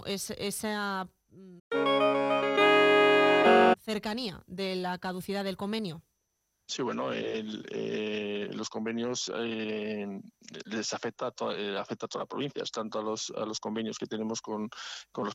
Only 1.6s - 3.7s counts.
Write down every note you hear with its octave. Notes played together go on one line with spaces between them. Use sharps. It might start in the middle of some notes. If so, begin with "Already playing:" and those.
C#3 G#3 C#4 A#4
C#5
D#5
C#5
D#5
G#4
C#3 F#3 D#4 G#4
G#2 F#3 A#3 G#4